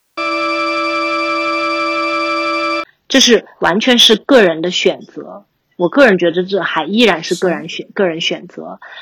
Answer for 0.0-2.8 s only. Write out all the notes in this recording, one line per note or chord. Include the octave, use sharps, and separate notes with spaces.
E4 D5 D6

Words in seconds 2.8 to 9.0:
这是完全是个人的选择。我个人觉得这还依然是个人选个人选择。